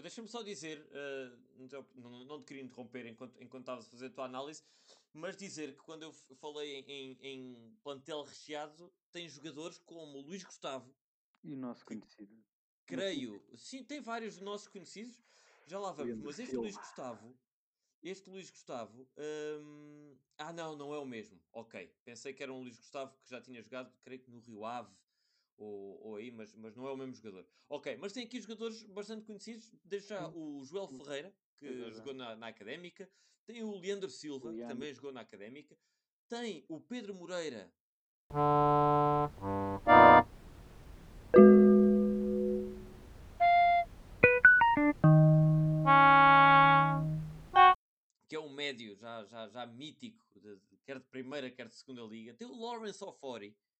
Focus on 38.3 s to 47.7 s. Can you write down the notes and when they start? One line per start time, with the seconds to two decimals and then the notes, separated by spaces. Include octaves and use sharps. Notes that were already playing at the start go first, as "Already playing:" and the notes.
38.32 D3
39.39 G2
39.88 F2 A#2 B3 D#4 D5 F5
41.34 G#3 F#4 B4
43.40 F5
44.24 B4
44.45 F#6
44.61 A#5
44.77 D4
45.04 D#3
45.87 C#4
47.56 F#4 G5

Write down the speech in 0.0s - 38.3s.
Deixa-me só dizer, uh, não, não te queria interromper enquanto, enquanto estavas a fazer a tua análise, mas dizer que quando eu falei em, em plantel recheado, tem jogadores como Luís Gustavo. E o nosso conhecido. Creio, sim, tem vários nossos conhecidos, já lá vamos, mas este Luís Gustavo, este Luís Gustavo, hum, ah não, não é o mesmo, ok, pensei que era um Luís Gustavo que já tinha jogado, creio que no Rio Ave, ou, ou aí, mas, mas não é o mesmo jogador. Ok, mas tem aqui jogadores bastante conhecidos, desde já o Joel Ferreira, que é jogou na, na Académica, tem o Leandro Silva, que também jogou na Académica, tem o Pedro Moreira,